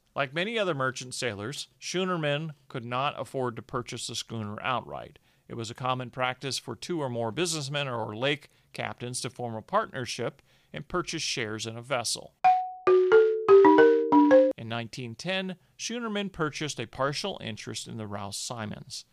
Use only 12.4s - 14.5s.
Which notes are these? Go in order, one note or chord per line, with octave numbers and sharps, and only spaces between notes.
F#5
F#4
A4
G4
D#4
A#4
D4
C5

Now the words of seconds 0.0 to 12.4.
Like many other merchant sailors, Schuenemann could not afford to purchase a schooner outright. It was a common practice for two or more businessmen or lake captains to form a partnership and purchase shares in a vessel.